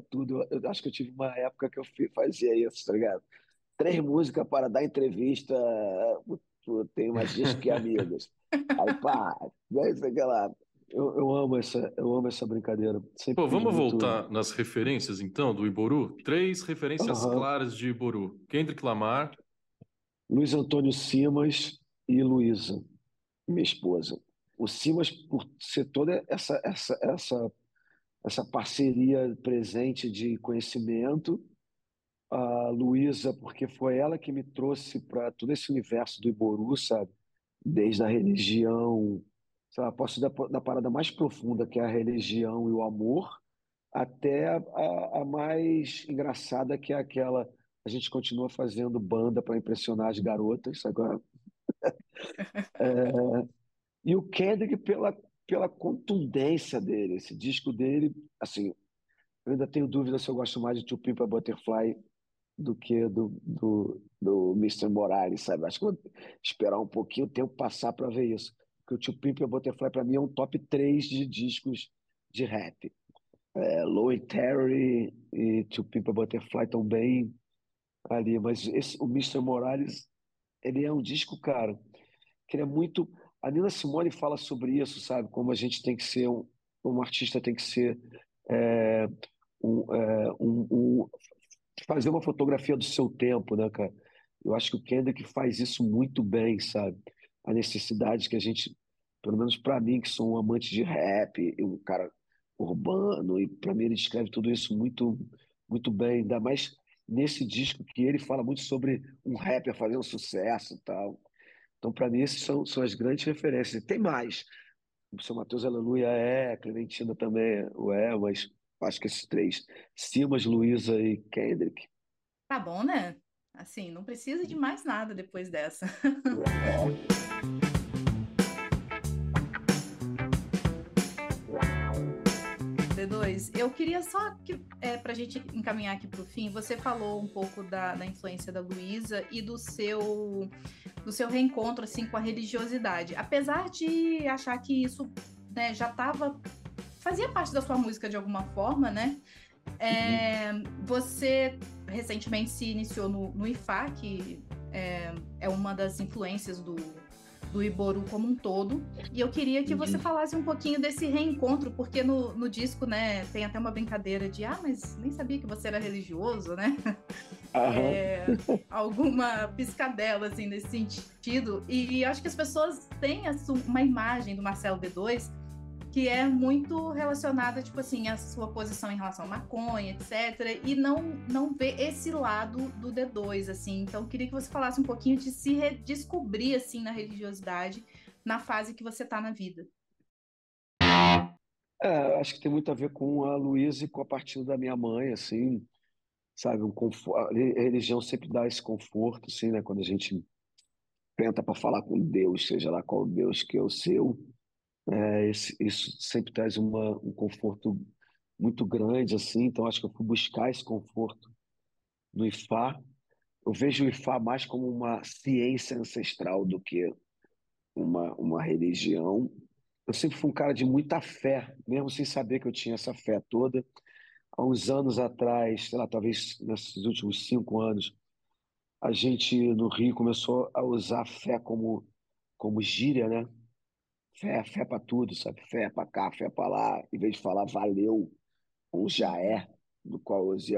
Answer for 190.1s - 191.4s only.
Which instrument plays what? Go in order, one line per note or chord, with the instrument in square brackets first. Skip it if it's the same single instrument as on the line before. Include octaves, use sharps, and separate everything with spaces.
[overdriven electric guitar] F2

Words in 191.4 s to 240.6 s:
É, acho que tem muito a ver com a Luísa e com a partida da minha mãe, assim, sabe? Um conforto, a religião sempre dá esse conforto, assim, né? Quando a gente tenta para falar com Deus, seja lá qual Deus que é o seu, é, esse- isso sempre traz uma, um conforto muito grande, assim. Então, acho que eu fui buscar esse conforto no IFA. Eu vejo o IFA mais como uma ciência ancestral do que uma, uma religião. Eu sempre fui um cara de muita fé, mesmo sem saber que eu tinha essa fé toda. Há uns anos atrás, sei lá, talvez nesses últimos cinco anos, a gente no Rio começou a usar fé como, como gíria, né? Fé, fé para tudo, sabe? Fé para cá, fé para lá. Em vez de falar valeu ou já é, do qual eu